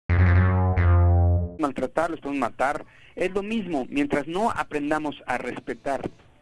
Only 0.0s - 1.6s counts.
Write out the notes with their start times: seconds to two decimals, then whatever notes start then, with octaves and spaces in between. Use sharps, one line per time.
0.09 F2
0.18 F#2
0.26 F2
0.35 F#2
0.77 F2